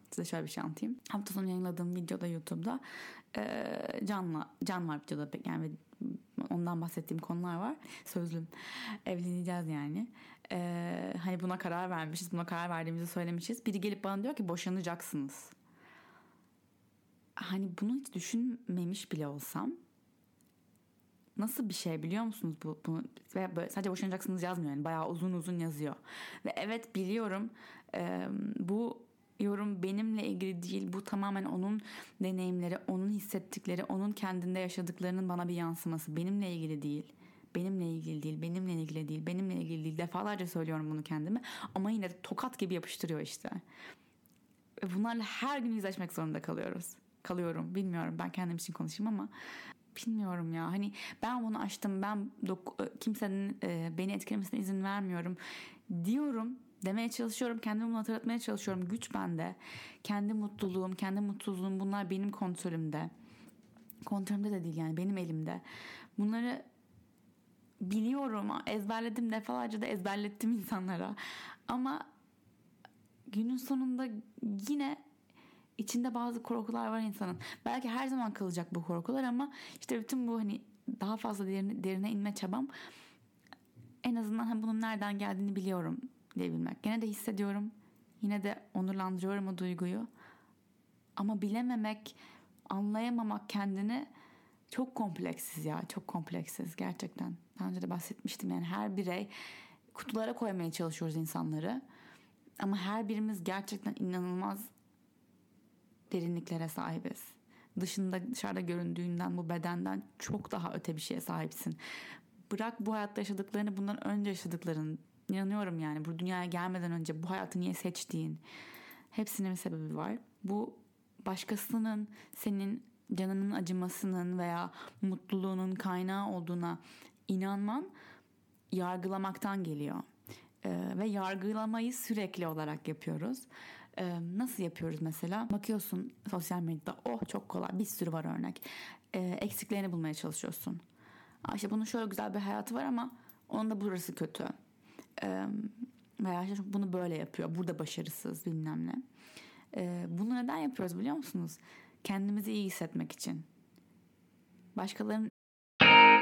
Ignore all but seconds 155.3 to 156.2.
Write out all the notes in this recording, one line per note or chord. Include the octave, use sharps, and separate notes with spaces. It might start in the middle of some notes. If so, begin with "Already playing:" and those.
G#3 C4 D#4 A#4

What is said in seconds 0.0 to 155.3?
size şöyle bir şey anlatayım. Hafta sonu yayınladığım videoda YouTube'da e, Can'la Can var videoda yani ondan bahsettiğim konular var. Sözlüm. Evleneceğiz yani. E, hani buna karar vermişiz. Buna karar verdiğimizi söylemişiz. Biri gelip bana diyor ki boşanacaksınız. Hani bunu hiç düşünmemiş bile olsam nasıl bir şey biliyor musunuz bu, bu ve böyle sadece boşanacaksınız yazmıyor yani bayağı uzun uzun yazıyor ve evet biliyorum e, bu yorum benimle ilgili değil. Bu tamamen onun deneyimleri, onun hissettikleri, onun kendinde yaşadıklarının bana bir yansıması. Benimle ilgili değil. Benimle ilgili değil, benimle ilgili değil, benimle ilgili değil. Defalarca söylüyorum bunu kendime. Ama yine de tokat gibi yapıştırıyor işte. Bunlarla her gün yüzleşmek zorunda kalıyoruz. Kalıyorum. Bilmiyorum. Ben kendim için konuşayım ama bilmiyorum ya. Hani ben bunu açtım. Ben kimsenin e, beni etkilemesine izin vermiyorum diyorum demeye çalışıyorum. Kendimi bunu hatırlatmaya çalışıyorum. Güç bende. Kendi mutluluğum, kendi mutsuzluğum bunlar benim kontrolümde. Kontrolümde de değil yani benim elimde. Bunları biliyorum. Ezberledim defalarca da ezberlettim insanlara. Ama günün sonunda yine içinde bazı korkular var insanın. Belki her zaman kalacak bu korkular ama işte bütün bu hani daha fazla derine, derine inme çabam en azından hani bunun nereden geldiğini biliyorum diyebilmek. Gene de hissediyorum. Yine de onurlandırıyorum o duyguyu. Ama bilememek anlayamamak kendini çok kompleksiz ya çok kompleksiz gerçekten. Daha önce de bahsetmiştim yani her birey kutulara koymaya çalışıyoruz insanları. Ama her birimiz gerçekten inanılmaz derinliklere sahibiz. Dışında dışarıda göründüğünden bu bedenden çok daha öte bir şeye sahipsin. Bırak bu hayatta yaşadıklarını bundan önce yaşadıkların inanıyorum yani bu dünyaya gelmeden önce bu hayatı niye seçtiğin hepsinin bir sebebi var. Bu başkasının senin canının acımasının veya mutluluğunun kaynağı olduğuna inanman yargılamaktan geliyor. Ee, ve yargılamayı sürekli olarak yapıyoruz. Ee, nasıl yapıyoruz mesela? Bakıyorsun sosyal medyada oh çok kolay bir sürü var örnek. Ee, eksiklerini bulmaya çalışıyorsun. Aa, işte bunun şöyle güzel bir hayatı var ama onun da burası kötü. Veya işte bunu böyle yapıyor. Burada başarısız bilmem ne. Bunu neden yapıyoruz biliyor musunuz? Kendimizi iyi hissetmek için. Başkalarının